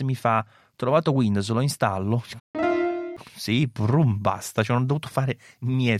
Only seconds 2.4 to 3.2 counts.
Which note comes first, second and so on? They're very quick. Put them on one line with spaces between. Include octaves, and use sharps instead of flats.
D#4 E5 F4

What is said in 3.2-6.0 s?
sì, brum, basta, cioè non ho dovuto fare niente,